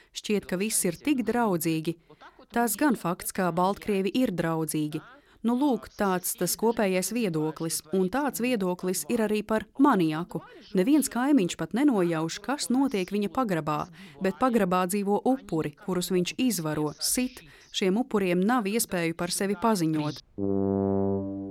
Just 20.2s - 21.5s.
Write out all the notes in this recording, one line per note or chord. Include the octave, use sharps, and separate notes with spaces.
G2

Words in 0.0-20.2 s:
Šķiet, ka viss ir tik draudzīgi. Tas gan fakts, ka Baltkrievi ir draudzīgi. Nu, lūk, tāds tas kopējais viedoklis, un tāds viedoklis ir arī par maniaku. Neviens kaimiņš pat nenojauš, kas notiek viņa pagrabā, bet pagrabā dzīvo upuri, kurus viņš izvaro, sit. Šiem upuriem nav iespēju par sevi paziņot.